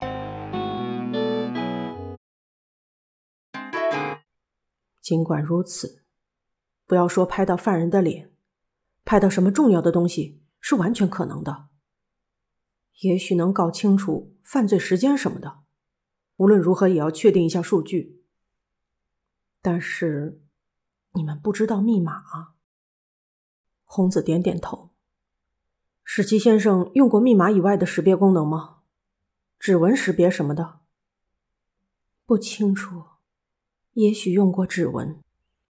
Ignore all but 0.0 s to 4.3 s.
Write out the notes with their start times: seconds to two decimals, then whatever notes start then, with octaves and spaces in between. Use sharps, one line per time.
0.02 G#1 C4 F#5
0.53 G#3 A3 E4 F#4
0.77 B2
1.14 A4 D5
1.55 F#3 B3 E4 G#4 G#5
1.92 F#2
3.54 G#3 C4
3.73 E4 F#4 A4 C#5 D#5 E5
3.91 G#2 B2 D3 A#3 C4 G#4